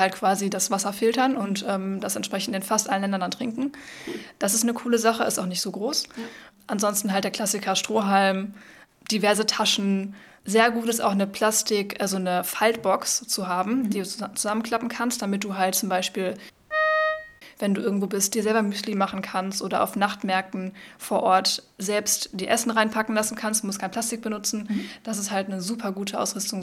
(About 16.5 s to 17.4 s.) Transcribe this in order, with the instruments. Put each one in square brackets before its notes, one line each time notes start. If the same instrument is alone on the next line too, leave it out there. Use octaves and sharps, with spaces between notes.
[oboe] D#5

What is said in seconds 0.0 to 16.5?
halt quasi das Wasser filtern und ähm, das entsprechend in fast allen Ländern dann trinken. Das ist eine coole Sache, ist auch nicht so groß. Ja. Ansonsten halt der Klassiker Strohhalm, diverse Taschen. Sehr gut ist auch eine Plastik, also eine Faltbox zu haben, mhm. die du zusammenklappen kannst, damit du halt zum Beispiel,